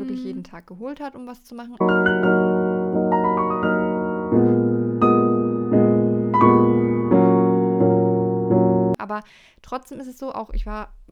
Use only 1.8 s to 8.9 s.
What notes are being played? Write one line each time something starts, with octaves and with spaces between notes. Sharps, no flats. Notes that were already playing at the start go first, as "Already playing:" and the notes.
Already playing: F#3 A#3 D#4 B5 C#6
F6
F#6
F#3 A#3 D#4 F6
F#3 A#3 D#4
A#5
B5
C#6
D#6
F#3 A#3 D#4 F6
A#2 G#3 B3
A#2 G#3 B3 D#6
A#2 G#3 B3
B5
A#2 G#3 B3 C#6
A#2 F#3 A#3 C#4
A#2 F#3 A#3 C#4
A#2 F#3 A#3 C#4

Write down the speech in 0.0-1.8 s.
wirklich jeden Tag geholt hat, um was zu machen.